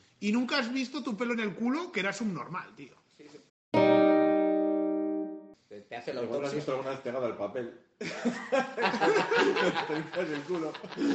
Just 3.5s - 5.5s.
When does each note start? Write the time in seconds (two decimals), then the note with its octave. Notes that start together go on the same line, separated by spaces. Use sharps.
3.74 G3 D#4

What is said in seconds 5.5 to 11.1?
Te, te hace la Igual lo has visto alguna vez pegado al papel. Te limpias el culo.